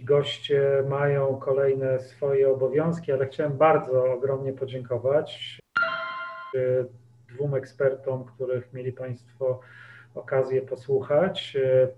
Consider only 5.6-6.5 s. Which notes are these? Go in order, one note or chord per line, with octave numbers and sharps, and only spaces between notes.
F6
E5
C6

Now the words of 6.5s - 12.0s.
e, dwóm ekspertom, których mieli Państwo okazję posłuchać. E,